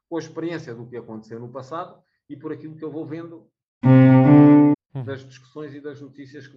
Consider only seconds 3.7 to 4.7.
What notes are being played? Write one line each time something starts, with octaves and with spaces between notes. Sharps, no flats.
C3
D3